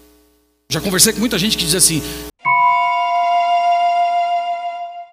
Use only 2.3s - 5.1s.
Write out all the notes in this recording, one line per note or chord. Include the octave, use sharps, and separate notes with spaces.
F5 B5 C6 C#7